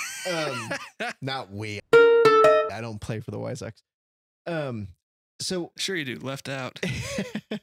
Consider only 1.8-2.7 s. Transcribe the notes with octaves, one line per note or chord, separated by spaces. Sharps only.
A#4
A4
D#5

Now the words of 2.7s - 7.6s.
I don't play for the White Sox. Um, so, sure you do. Left out.